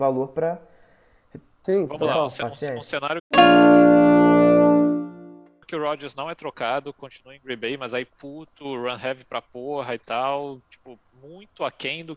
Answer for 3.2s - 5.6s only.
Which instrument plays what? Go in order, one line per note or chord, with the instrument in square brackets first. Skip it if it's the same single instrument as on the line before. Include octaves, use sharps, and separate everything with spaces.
[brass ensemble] A#1 D4 [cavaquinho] F4 C#5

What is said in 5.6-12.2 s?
que o Rodgers não é trocado, continua em Green Bay, mas aí puto, run heavy pra porra e tal, tipo, muito aquém do